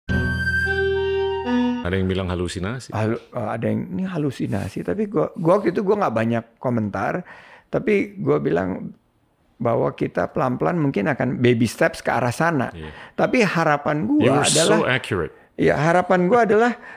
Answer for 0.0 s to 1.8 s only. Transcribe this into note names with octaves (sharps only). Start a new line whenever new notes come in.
E2 B2 F#3 G6
G4
A#5
B3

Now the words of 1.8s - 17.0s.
Ada yang bilang halusinasi. Hal, eh, ada yang ini halusinasi, tapi gua, gua waktu itu gua nggak banyak komentar, tapi gua bilang bahwa kita pelan-pelan mungkin akan baby steps ke arah sana. Iya. Tapi harapan gua adalah so accurate. Ya, harapan gua adalah